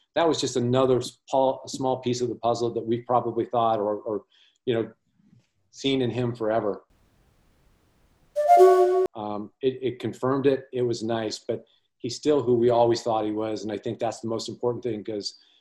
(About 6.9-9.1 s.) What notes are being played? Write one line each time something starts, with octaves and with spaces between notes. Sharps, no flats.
D5
F5
F#4